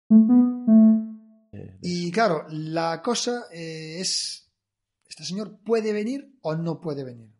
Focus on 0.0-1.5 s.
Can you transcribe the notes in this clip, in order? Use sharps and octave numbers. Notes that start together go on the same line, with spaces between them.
A3
B3
A3